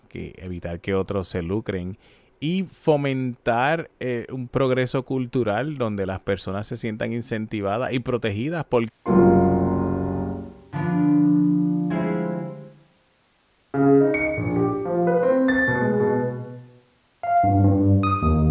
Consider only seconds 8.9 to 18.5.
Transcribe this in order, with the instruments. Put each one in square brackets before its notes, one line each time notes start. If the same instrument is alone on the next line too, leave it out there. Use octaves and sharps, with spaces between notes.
[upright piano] F#1 C2 F#3 A#3 F4 C6
[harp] D3 F3 B3 D4
G3 G#3 C4 E4 G#4
[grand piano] C#3
D#4
C#7
A#1
G4
F3
B4
C4
A6
B2
G#3
B2
[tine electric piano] F5
G2
G2
D#6
D#2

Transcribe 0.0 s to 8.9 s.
Que evitar que otros se lucren y fomentar eh, un progreso cultural donde las personas se sientan incentivadas y protegidas por